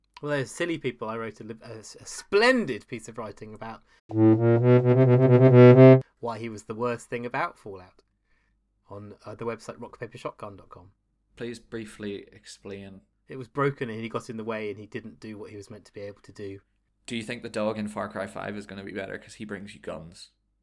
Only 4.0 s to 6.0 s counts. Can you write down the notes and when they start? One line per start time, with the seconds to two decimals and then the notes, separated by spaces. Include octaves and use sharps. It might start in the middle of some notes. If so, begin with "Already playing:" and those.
4.12 A2
4.35 A#2
4.58 B2
4.81 B2
4.92 C3
5.03 B2
5.14 C3
5.25 B2
5.36 C3
5.47 B2
5.72 C3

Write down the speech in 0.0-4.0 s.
Well, those silly people. I wrote a, a, a splendid piece of writing about